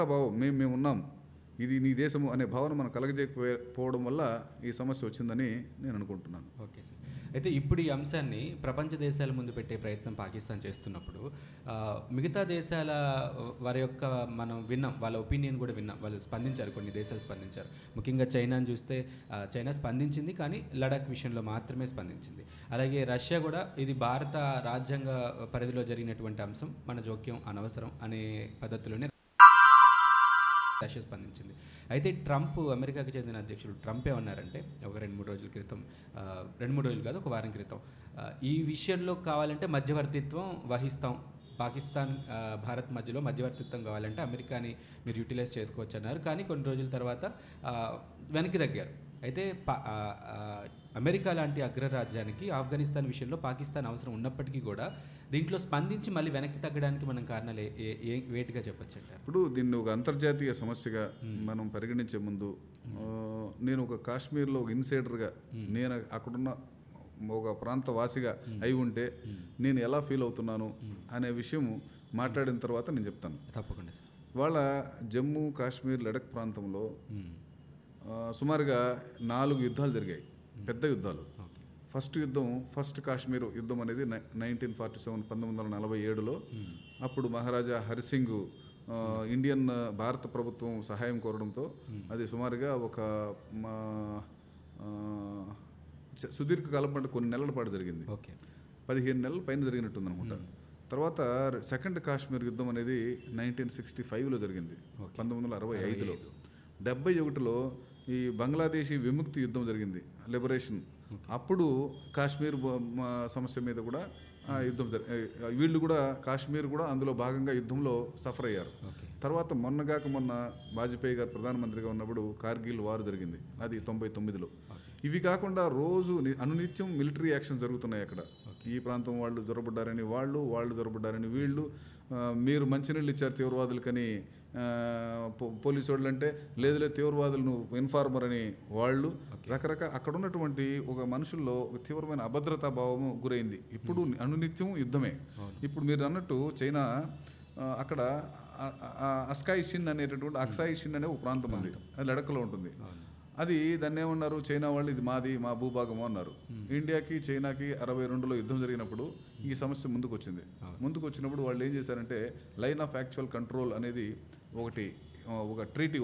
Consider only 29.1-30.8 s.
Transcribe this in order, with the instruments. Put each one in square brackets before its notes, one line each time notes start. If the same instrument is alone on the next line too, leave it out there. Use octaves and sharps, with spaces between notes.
[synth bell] B5 C6 D6 E6 F6 G6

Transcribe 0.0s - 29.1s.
భావం మేము మేము ఉన్నాం ఇది నీ దేశము అనే భావన మనం కలగజేయకపోవడం వల్ల ఈ సమస్య వచ్చిందని నేను అనుకుంటున్నాను. Okay sir. అయితే ఇప్పుడు ఈ అంశాన్ని ప్రపంచ దేశాల ముందు పెట్టే ప్రయత్నం పాకిస్తాన్ చేస్తున్నప్పుడు మిగతా దేశాల వారి యొక్క మనం విన్నాం వాళ్ళ ఒపీనియన్ కూడా విన్నాం వాళ్ళు స్పందించారు కొన్ని దేశాలు స్పందించారు. ముఖ్యంగా చైనాని చూస్తే చైనా స్పందించింది కానీ లడాక్ విషయంలో మాత్రమే స్పందించింది. అలాగే రష్యా కూడా ఇది భారత రాజ్యాంగ పరిధిలో జరిగినటువంటి అంశం మన జోక్యం అనవసరం అనే పద్ధతిలోనే